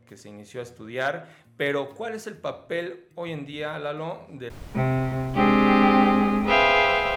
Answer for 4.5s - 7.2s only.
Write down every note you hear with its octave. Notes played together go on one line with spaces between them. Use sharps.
C3
G#3 C4 D4 G4 G#4
G#4 B4 C5 E5 F5 G5